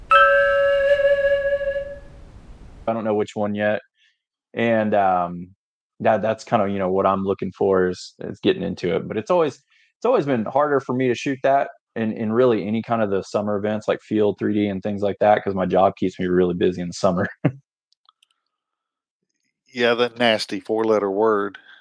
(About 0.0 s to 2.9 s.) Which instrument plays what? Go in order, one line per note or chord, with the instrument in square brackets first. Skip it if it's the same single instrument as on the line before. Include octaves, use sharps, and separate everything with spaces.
[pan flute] C#5 [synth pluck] E6 G6